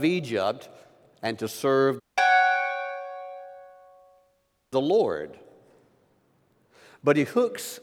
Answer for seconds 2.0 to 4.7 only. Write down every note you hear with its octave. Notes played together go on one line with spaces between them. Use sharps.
C#5 F#5 G5